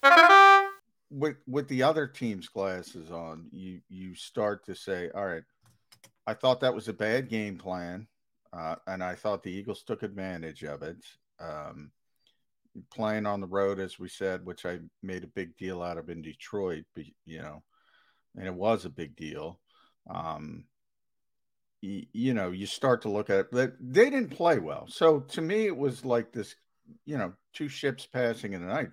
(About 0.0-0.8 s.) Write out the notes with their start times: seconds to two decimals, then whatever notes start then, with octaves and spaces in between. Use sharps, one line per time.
0.04 C#4
0.10 F4
0.17 E4
0.23 F4
0.29 G4